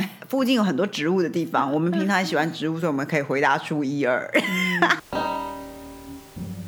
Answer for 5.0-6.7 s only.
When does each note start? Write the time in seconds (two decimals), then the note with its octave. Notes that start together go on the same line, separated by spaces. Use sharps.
5.13 D#1 G3 C#4 D#4
6.36 G2 F3 F#3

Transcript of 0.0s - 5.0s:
附近有很多植物的地方，我们平常喜欢植物，所以我们可以回答出一二。